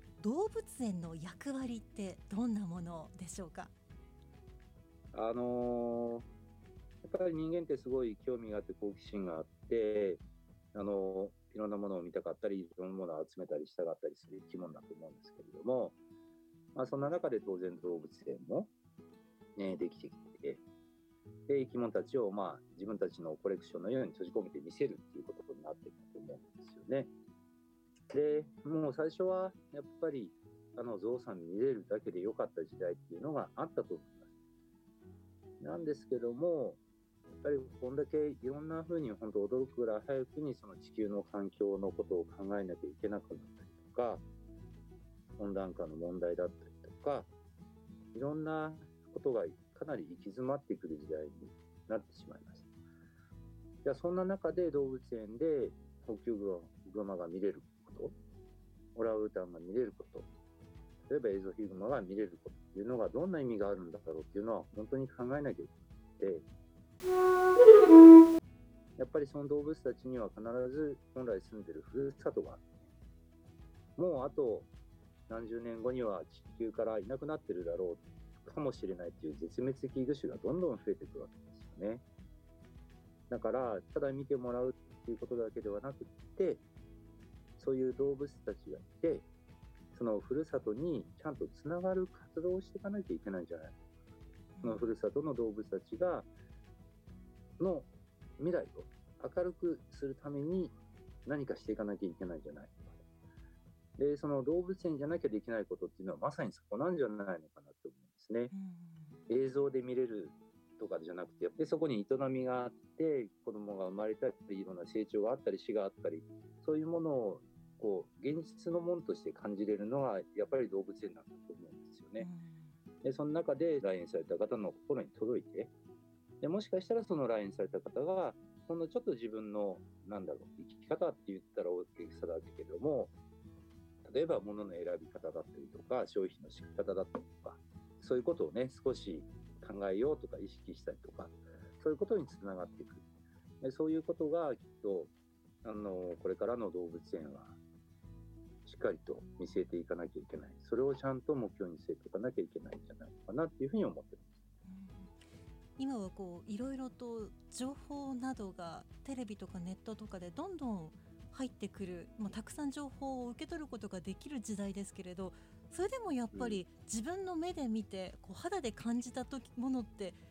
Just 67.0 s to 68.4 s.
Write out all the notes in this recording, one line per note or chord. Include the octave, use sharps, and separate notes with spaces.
F#4
B4
A4
G#4
F#4
E4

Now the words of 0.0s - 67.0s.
動物園の役割ってどんなものでしょうか？あのーやっぱり人間ってすごい興味があって好奇心があって、あのーいろんなものを見たかったりいろんなものを集めたりしたかったりする生き物だと思うんですけれども、まあ、そんな中で当然動物園も、ね、できてきてで生き物たちを、まあ、自分たちのコレクションのように閉じ込めて見せるっていうことですよね。でもう最初はやっぱりあのゾウさん見れるだけで良かった時代っていうのがあったと思います。なんですけども、やっぱりこんだけいろんな風に本当驚くぐらい早くにその地球の環境のことを考えなきゃいけなくなったりとか、温暖化の問題だったりとか、いろんなことがかなり行き詰まってくる時代になってしまいました。じゃあそんな中で動物園でホキュグマが見れること、オラウータンが見れること、例えばエゾヒグマが見れることっていうのがどんな意味があるんだろうっていうのは本当に考えなきゃいけなくて、